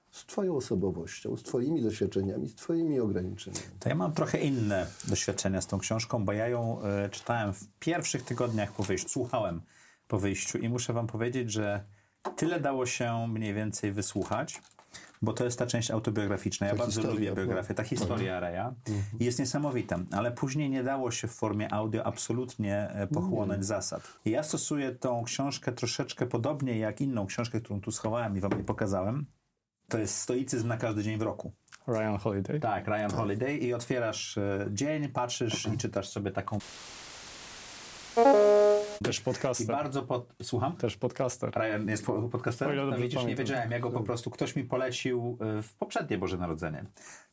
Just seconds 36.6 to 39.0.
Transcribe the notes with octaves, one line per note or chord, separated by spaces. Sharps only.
A#3
C#4
G#3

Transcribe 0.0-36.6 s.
z twoją osobowością, z twoimi doświadczeniami, z twoimi ograniczeniami. To ja mam trochę inne doświadczenia z tą książką, bo ja ją e, czytałem w pierwszych tygodniach po wyjściu, słuchałem po wyjściu i muszę wam powiedzieć, że tyle dało się mniej więcej wysłuchać, bo to jest ta część autobiograficzna. Ja Ta bardzo historia, lubię biografię, ta historia Reja i jest niesamowita, ale później nie dało się w formie audio absolutnie e, pochłonąć zasad. I ja stosuję tą książkę troszeczkę podobnie jak inną książkę, którą tu schowałem i wam nie pokazałem. To jest stoicyzm na każdy dzień w roku. Ryan Holiday. Tak, Ryan Holiday i otwierasz e, dzień, patrzysz i czytasz sobie taką...